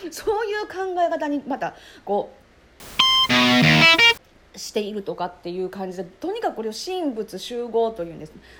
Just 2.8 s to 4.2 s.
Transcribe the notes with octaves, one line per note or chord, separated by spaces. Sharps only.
C6
B2
D#2
E4
A#4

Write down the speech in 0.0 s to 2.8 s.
そういう考え方にまたこう